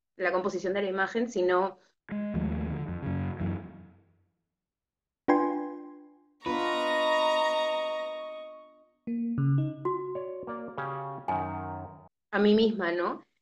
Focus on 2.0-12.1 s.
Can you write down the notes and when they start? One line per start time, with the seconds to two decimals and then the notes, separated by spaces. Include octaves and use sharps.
2.11 G#3
2.34 D#2 F3 G#3 A3
2.70 D3
2.88 F2
3.02 F#2 C#3
3.40 F#2 E3
5.28 D4 F4 B4 G5 G#5 C6
6.46 B3 D4 F4 B4 D#5 A#5 C#6 A#6
9.07 A#3
9.38 C#3
9.58 D#4
9.85 F#4
10.15 C#5 D5
10.47 A#3 D5
10.78 C#3 C#4 G4
11.28 F#2 D#3 G#5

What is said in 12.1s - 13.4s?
a mí misma, ¿no?